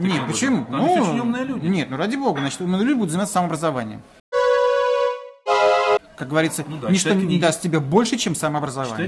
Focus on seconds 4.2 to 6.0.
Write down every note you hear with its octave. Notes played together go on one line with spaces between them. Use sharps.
B4 C#5
G#4 C5 D#5 F5 B5 E6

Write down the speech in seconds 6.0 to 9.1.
Как говорится, Ну да, ничто не книги. даст тебе больше, чем самообразование.